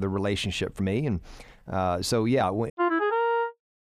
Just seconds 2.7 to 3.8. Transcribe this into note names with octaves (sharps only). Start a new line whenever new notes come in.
F4
E4
G#4
A#4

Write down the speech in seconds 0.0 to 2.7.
the relationship for me, and. Uh, so yeah,